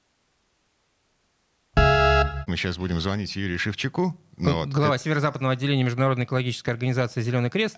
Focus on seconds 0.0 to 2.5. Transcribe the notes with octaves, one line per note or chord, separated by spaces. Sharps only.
C#2 G#4 E5 F5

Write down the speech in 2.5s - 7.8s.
Мы сейчас будем звонить Юрию Шевчуку. Ну вот. Глава Северо-Западного отделения Международной экологической организации «Зеленый крест».